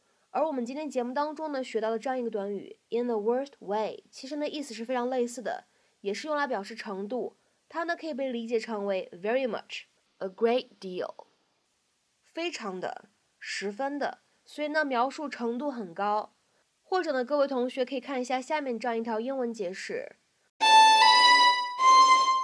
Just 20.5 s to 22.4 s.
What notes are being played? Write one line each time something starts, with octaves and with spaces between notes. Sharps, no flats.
A5
B5
C6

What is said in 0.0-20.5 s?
而我们今天节目当中呢，学到的这样一个短语，in the worst way，其实呢意思是非常类似的。也是用来表示程度，它呢可以被理解成为 very much、a great deal，非常的、十分的，所以呢描述程度很高。或者呢，各位同学可以看一下下面这样一条英文解释